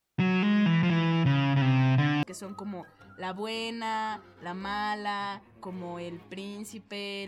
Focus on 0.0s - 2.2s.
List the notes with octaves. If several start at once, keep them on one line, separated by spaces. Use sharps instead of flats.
F#3
G#3
E3
F3
E3
C#3
C#3
C3
D3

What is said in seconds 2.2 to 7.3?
que son como la buena, la mala, como el príncipe,